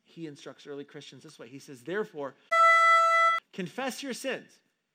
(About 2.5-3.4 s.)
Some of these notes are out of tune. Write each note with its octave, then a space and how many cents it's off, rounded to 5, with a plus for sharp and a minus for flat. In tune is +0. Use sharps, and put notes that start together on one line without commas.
E5 +15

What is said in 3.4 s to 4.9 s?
confess your sins